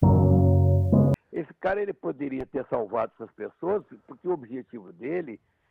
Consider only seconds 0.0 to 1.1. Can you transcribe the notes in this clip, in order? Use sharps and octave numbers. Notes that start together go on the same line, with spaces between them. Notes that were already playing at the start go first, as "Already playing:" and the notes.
F#2 C#3 F#3 A#3
C#3 G#3 B3